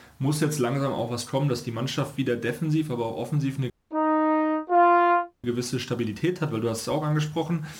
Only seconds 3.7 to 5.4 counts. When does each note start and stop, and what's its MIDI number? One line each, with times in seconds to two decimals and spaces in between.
3.93 4.59 63
4.70 5.19 65